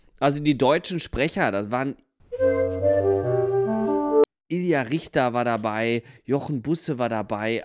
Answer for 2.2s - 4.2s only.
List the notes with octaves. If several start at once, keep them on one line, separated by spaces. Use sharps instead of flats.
B4
F#2 C5
G2 D5
G4
B2
A3
D4
A4